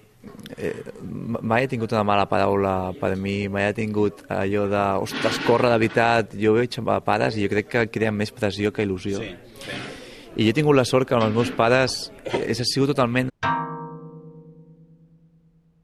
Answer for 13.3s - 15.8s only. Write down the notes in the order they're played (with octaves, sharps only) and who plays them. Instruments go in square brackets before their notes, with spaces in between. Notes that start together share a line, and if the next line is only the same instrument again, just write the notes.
[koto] D#3 E3 A#3 C4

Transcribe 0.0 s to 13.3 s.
eh, mai he tingut una mala paraula per mi, mai he tingut allò de, ostres, corre de veritat, jo veig amb pares i jo crec que creen més pressió que il·lusió. sí. I jo he tingut la sort que amb els meus pares és, ha sigut totalment